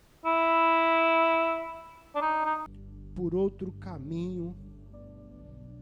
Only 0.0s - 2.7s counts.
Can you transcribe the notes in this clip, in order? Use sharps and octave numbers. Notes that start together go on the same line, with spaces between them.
E4
D4
D#4
D#4